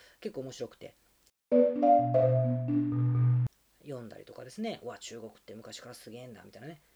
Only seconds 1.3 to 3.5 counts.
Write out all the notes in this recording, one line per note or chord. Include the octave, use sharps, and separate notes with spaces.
B3 B4 D5
D4
D5 F5
B2
C5 E5
B2
B3
D4
B2
B2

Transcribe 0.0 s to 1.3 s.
結構面白くて、